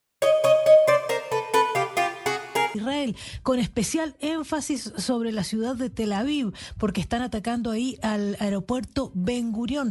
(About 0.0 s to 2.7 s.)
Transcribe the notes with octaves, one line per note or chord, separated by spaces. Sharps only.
C#5 D#5
C#5 D#5
C#5 D#5
C5 D5
A#4 C5
A4 B4
A4 B4
F4 G4
F4 G4
F#4 G#4
G#4 A#4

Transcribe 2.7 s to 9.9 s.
Israel, con especial énfasis sobre la ciudad de Tel Aviv, porque están atacando ahí al aeropuerto Ben Gurion.